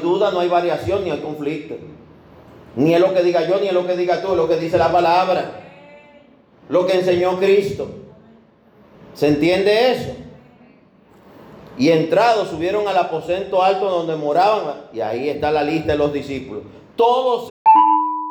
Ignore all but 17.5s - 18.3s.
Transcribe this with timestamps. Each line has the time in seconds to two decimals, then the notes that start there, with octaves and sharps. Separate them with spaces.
17.66 A5
17.75 D#4 B5